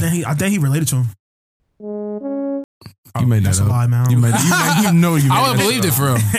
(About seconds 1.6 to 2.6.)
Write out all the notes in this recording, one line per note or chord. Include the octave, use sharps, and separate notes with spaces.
G#3
C#4